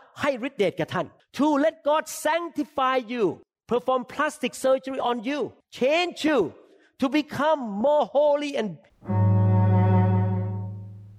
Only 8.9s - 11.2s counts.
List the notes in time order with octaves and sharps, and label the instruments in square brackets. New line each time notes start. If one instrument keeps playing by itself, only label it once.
[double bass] G#2 F#3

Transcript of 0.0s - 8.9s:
ให้ฤทธิ์เดชแก่ท่าน two let God sanctify you perform plastic surgery on you change you to become more holy and